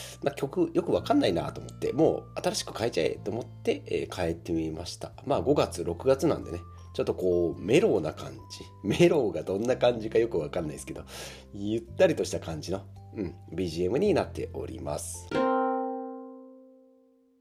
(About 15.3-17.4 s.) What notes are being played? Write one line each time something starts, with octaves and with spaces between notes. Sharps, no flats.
C4 A#4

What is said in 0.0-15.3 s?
ま、曲よくわかんないなと思って、もう新しく変えちゃえと思って、え、変えてみました。まあ5月、6月なんでね、ちょっとこう、メローな感じ。メローがどんな感じかよくわかんないですけど、ゆったりとした感じの、うん、BGM になっております。